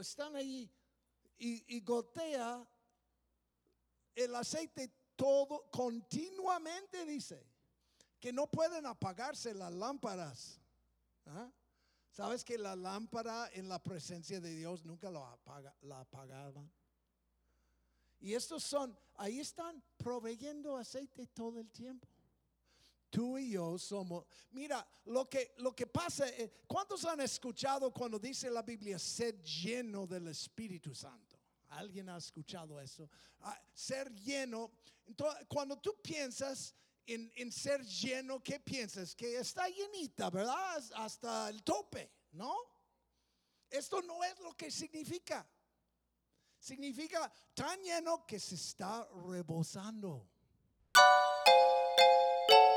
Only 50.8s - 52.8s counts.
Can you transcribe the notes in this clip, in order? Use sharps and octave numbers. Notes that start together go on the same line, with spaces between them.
D5 F#5 B5 D6 F#6
C5 F5 G#5
C5 F5 G#5
A4 C#5 F#5 A5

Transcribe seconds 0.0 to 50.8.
están ahí y, y gotea el aceite todo continuamente, dice que no pueden apagarse las lámparas. ¿Ah? ¿Sabes que la lámpara en la presencia de Dios nunca lo apaga, la apagaban? Y estos son, ahí están proveyendo aceite todo el tiempo. Tú y yo somos, mira, lo que, lo que pasa, eh, ¿cuántos han escuchado cuando dice la Biblia, ser lleno del Espíritu Santo? ¿Alguien ha escuchado eso? Ah, ser lleno, entonces, cuando tú piensas en, ser lleno, ¿qué piensas? Que está llenita, ¿verdad? Hasta el tope, ¿no? Esto no es lo que significa. Significa tan lleno que se está rebosando.